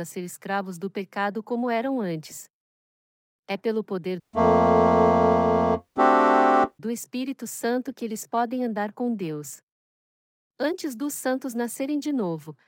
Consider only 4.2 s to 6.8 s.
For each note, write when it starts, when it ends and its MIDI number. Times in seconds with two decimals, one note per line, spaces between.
4.36 5.74 41
4.36 5.74 57
4.36 5.74 58
5.98 6.63 57
5.98 6.63 60
5.98 6.63 62
5.98 6.63 66
5.98 6.63 67
5.98 6.63 69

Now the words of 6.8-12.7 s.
do Espírito Santo que eles podem andar com Deus. Antes dos santos nascerem de novo,